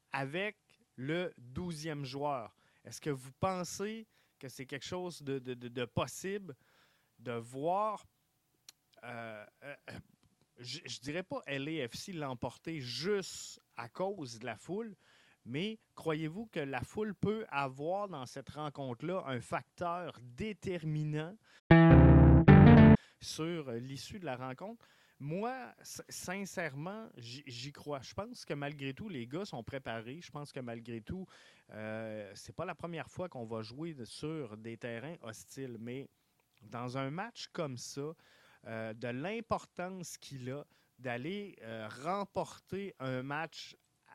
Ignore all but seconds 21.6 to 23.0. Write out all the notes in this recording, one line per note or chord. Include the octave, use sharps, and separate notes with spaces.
E3
D2 C3
G1 F2 D3 G3
A#3
A3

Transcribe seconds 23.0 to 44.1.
sur l'issue de la rencontre? Moi, sincèrement, j'y crois. Je pense que malgré tout, les gars sont préparés. Je pense que malgré tout, euh, c'est pas la première fois qu'on va jouer sur des terrains hostiles. Mais dans un match comme ça, euh, de l'importance qu'il a d'aller euh, remporter un match